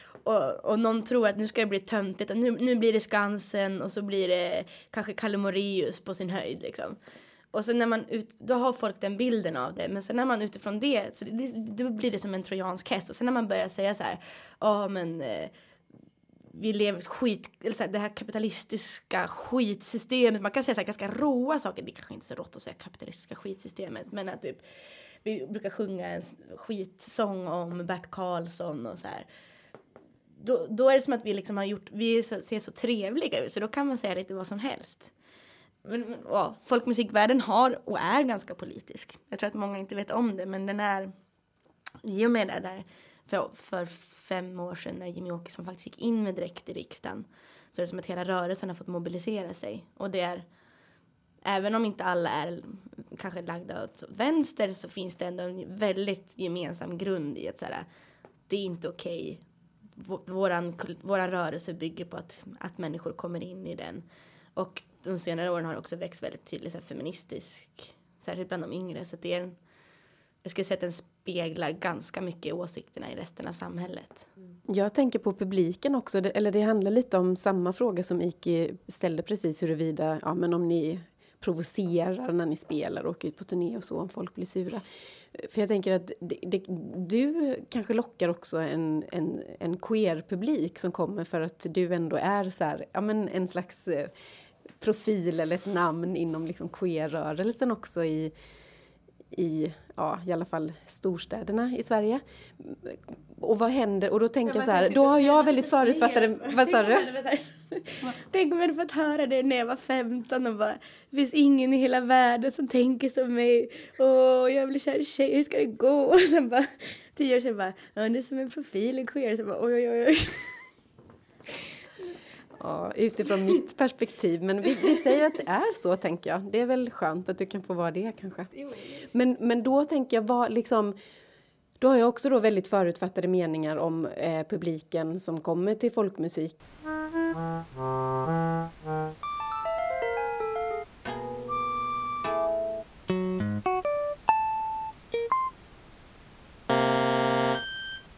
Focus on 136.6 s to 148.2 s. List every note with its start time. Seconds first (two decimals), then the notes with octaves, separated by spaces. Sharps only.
136.80 D#4
137.11 E4
137.34 E3
137.70 C3
138.26 E3
138.81 D#3
139.23 D6
139.40 A5
139.52 E6
139.65 E5
139.78 F5
139.90 C5
140.02 A#4
140.17 G#5
140.40 A4
140.56 F5
140.71 G#4
141.05 B2 A#3 G#4
141.49 D6
142.24 A3 E4 G#4
143.10 F#3
143.40 G#2
143.66 F#4
143.85 D5
144.29 A5
145.14 A#4
145.32 C6
146.69 C3 A#3
147.55 G6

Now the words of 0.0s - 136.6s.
Och, och någon tror att nu ska det bli töntigt och nu, nu blir det Skansen och så blir det kanske Kalle Moraeus på sin höjd liksom. Och sen när man ut, då har folk den bilden av det. Men sen när man utifrån det, så det, då blir det som en trojansk häst. Och sen när man börjar säga så här, ja men eh, vi lever skit, eller så här, det här kapitalistiska skitsystemet. Man kan säga så här, ganska råa saker. Det kanske inte är så rått att säga kapitalistiska skitsystemet. Men att typ, vi brukar sjunga en skitsång om Bert Karlsson och så här. Då, då är det som att vi liksom har gjort, vi ser så trevliga ut så då kan man säga lite vad som helst. Men ja, folkmusikvärlden har och är ganska politisk. Jag tror att många inte vet om det men den är i och med det där för, för fem år sedan när Jimmy Åkesson faktiskt gick in med direkt i riksdagen så är det som att hela rörelsen har fått mobilisera sig. Och det är, även om inte alla är kanske lagda åt vänster så finns det ändå en väldigt gemensam grund i att så här, det är inte okej. Våran, våran rörelse bygger på att, att människor kommer in i den. Och de senare åren har det också växt väldigt tydligt så här, feministisk, särskilt bland de yngre. Så det är en, jag skulle säga att den speglar ganska mycket åsikterna i resten av samhället. Jag tänker på publiken också, eller det handlar lite om samma fråga som Iki ställde precis huruvida, ja men om ni provocerar när ni spelar och åker ut på turné och så om folk blir sura. För jag tänker att det, det, du kanske lockar också en, en, en queer-publik som kommer för att du ändå är så här, ja men en slags eh, profil eller ett namn inom liksom queer-rörelsen också i, i, ja, i alla fall storstäderna i Sverige. Och vad händer? Och då tänker jag så här, då har jag väldigt förutfattade... Vad sa du? Tänk om jag hade fått höra det när jag var 15 och bara Det finns ingen i hela världen som tänker som mig. Åh, jag blir kär i tjej, hur ska det gå? Och sen bara tio år sedan bara Ja, du är som en profil, en queer. Så bara oj, oj, oj. Ja, utifrån mitt perspektiv. Men vi, vi, säger att det är så, tänker jag. Det är väl skönt att du kan få vara det, kanske. Men, men då tänker jag, vad liksom... Då har jag också då väldigt förutfattade meningar om eh, publiken som kommer till folkmusik.